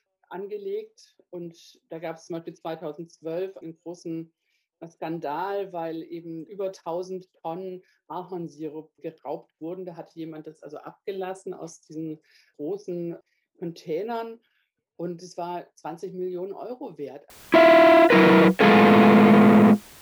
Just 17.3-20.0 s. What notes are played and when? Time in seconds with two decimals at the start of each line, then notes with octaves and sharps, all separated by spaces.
17.54 E4 F4 E5
18.10 F#3 E4 A#4 B4
18.60 A2 G#3 B3 F4 G#4 A4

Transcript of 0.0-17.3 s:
angelegt. Und da gab es zum Beispiel 2012 einen großen Skandal, weil eben über 1000 Tonnen Ahornsirup geraubt wurden. Da hat jemand das also abgelassen aus diesen großen Containern. Und es war 20 Millionen Euro wert.